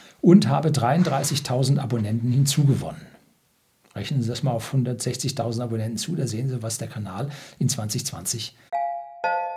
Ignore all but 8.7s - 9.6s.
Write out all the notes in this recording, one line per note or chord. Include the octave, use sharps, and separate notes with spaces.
F5 G#5
C5 D#5 F5 A5